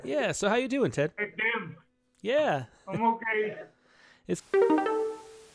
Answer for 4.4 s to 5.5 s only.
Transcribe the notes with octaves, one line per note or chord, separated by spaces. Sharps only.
G4
A#4
D#4
G4
A4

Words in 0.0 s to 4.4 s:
Yeah. So, how you doing, Ted? Hey, Tim. Yeah. I'm okay. It's